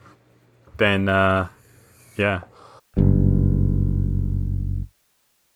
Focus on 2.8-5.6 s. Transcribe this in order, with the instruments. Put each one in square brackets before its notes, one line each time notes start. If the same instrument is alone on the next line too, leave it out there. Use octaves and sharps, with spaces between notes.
[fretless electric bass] F#1 G2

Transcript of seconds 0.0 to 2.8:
then uh, yeah,